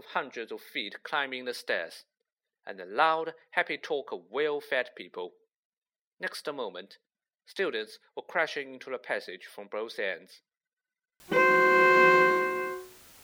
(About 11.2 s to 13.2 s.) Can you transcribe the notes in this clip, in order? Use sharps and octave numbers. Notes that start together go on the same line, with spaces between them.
F#4 C5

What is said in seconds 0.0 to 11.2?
hundreds of feet climbing the stairs, and the loud, happy talk of well fed people. Next moment, Students were crashing into the passage from both ends.